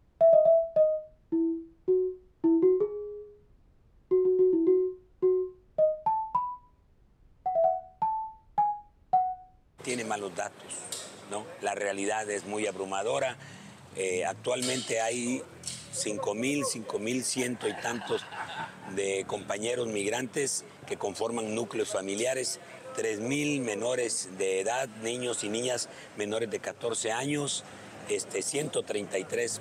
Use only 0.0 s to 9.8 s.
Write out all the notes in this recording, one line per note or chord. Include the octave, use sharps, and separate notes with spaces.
E5
D#5
E5
D#5
E4
F#4
E4
F#4
G#4
F#4
F#4
F#4
E4
F#4
F#4
D#5
A5
B5
F#5
E5
F#5
A5
G#5
F#5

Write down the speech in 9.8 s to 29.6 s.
tiene malos datos, ¿no? La realidad es muy abrumadora. Eh, actualmente hay 5 mil, 5 mil ciento y tantos de compañeros migrantes que conforman núcleos familiares, 3 mil menores de edad, niños y niñas menores de 14 años, este, 133